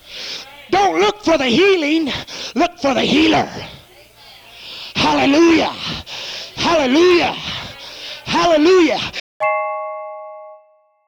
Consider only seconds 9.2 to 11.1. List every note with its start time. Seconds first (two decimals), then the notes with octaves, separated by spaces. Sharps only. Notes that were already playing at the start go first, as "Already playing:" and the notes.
9.40 D#5 G#5 C#6 C7 E7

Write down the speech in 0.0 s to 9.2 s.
Don't look for the healing, look for the healer. Hallelujah. Hallelujah. Hallelujah.